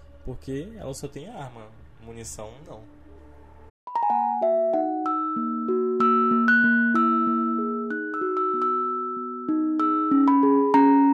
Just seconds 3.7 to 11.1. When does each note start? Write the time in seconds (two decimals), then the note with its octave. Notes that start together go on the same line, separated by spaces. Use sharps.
3.87 B5
3.96 A#5
4.03 G#5
4.10 A#3 F#5
4.41 F#4 E5
4.73 D#4 F#5
5.05 D#4 E6
5.36 A#3
5.68 F#4
6.00 A#3 E6
6.31 A#3
6.48 F#6
6.64 A#3
6.94 E4 E6
7.27 A#3
7.58 G#4
7.90 D#4 F#6
8.14 E6
8.21 F#4
8.37 E6
8.54 B3
8.62 E6
8.84 F#4
9.16 B3
9.49 D#4
9.79 G#4 E6
10.11 C#4
10.28 B5
10.43 G#4
10.74 C#4 A#5